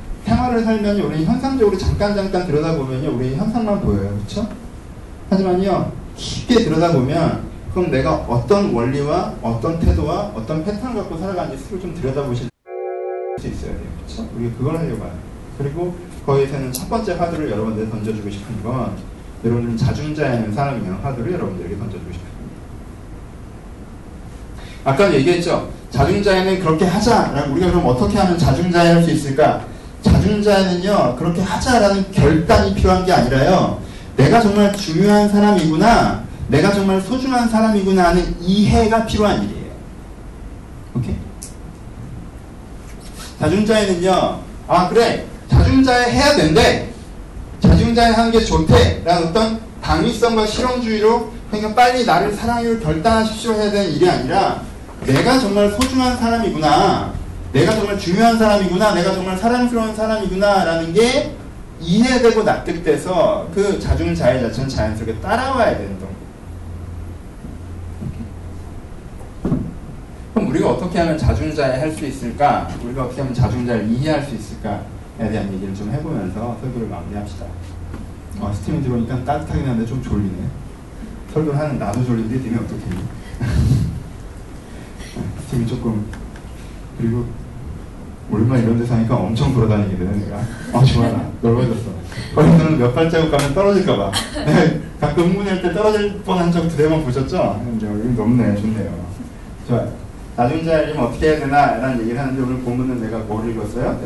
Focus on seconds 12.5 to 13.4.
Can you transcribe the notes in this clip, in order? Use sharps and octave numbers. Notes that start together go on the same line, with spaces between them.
F#4 A4 B4 C#5 F5 G5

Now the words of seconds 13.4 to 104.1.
수 있어야 돼요. 그렇죠? 우리 그걸 하려고 하는 그리고 거기에서는 첫 번째 화두를 여러분들 던져주고 싶은 건 여러분들은 자중자애는 사람이면 화두를 여러분들에게 던져주고 싶습니다. 아까 얘기했죠. 자중자애는 그렇게 하자라고 우리가 그럼 어떻게 하면 자중자애 할수 있을까? 자중자애는요 그렇게 하자라는 결단이 필요한 게 아니라요 내가 정말 중요한 사람이구나 내가 정말 소중한 사람이구나 하는 이해가 필요한 일이에요. 오케이? 자중자애는요 아 그래 자중자애 해야 된대. 자중자애 하는 게 좋대. 라는 어떤 당위성과 실용주의로 그러니까 빨리 나를 사랑을 결단하십시오 해야 되는 일이 아니라 내가 정말 소중한 사람이구나. 내가 정말 중요한 사람이구나. 내가 정말 사랑스러운 사람이구나. 라는 게 이해되고 납득돼서 그 자중자애 자체는 자연스럽게 따라와야 되는 거. 그럼 우리가 어떻게 하면 자중자애 할 수 있을까? 우리가 어떻게 하면 자중자애를 이해할 수 있을까? 에 대한 얘기를 좀 해보면서 설교를 마무리합시다. 어, 스팀이 들어오니까 따뜻하긴 한데 좀 졸리네. 설교를 하는 나도 졸린데 님이 어떻게 스팀이 조금 그리고 오랜만에 이런 데서 하니까 엄청 돌아다니게 되네 내가 아 좋아 나 넓어졌어 거기서는 몇 발자국 가면 떨어질까봐 가끔 흥분할 때 떨어질 뻔한 적 두세 번 보셨죠? 근데 여기 높네 좋네요 좋아요 나중 자리면 어떻게 해야 되나? 라는 얘기를 하는데 오늘 본문은 내가 뭘 읽었어요?